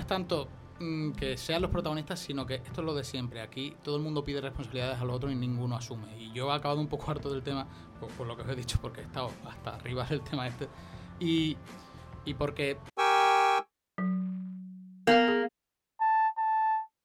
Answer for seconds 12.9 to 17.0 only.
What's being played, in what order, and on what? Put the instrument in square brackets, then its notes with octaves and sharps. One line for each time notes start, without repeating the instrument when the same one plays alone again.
[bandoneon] G4 A#4 G5 G#5 C#6 E6
[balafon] F#3
[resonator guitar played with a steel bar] A#3 [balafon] B3 F5
[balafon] G#4
[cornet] A5
A5